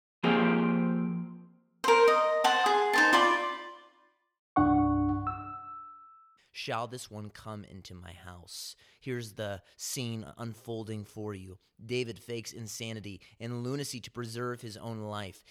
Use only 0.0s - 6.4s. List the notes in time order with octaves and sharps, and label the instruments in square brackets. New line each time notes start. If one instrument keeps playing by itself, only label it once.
[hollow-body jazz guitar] F3 A#3 C4 G4 G#4
[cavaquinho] A#4 C5
D#5
C5 F#5 A5
G#4
D#4 C5 A5
F4 D5 B5
[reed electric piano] C2 G2 D4 F#5 C#6
E6